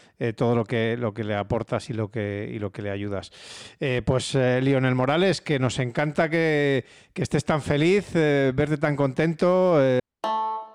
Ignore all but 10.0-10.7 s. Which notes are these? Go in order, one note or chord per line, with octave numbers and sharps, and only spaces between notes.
A3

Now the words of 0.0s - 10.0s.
eh, todo lo que, lo que le aportas y lo que, y lo que le ayudas. Eh, pues eh, Lionel Morales, que nos encanta que, estés tan feliz, verte tan contento,